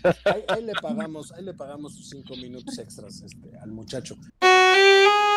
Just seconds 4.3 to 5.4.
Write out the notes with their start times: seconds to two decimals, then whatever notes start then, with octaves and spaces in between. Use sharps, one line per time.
4.43 F#4
4.74 G4
5.05 G#4